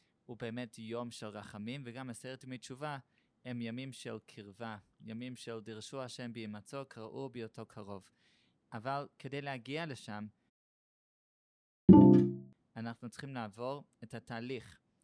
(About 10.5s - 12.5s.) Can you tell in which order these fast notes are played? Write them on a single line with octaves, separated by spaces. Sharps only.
G3 D4 C3 F4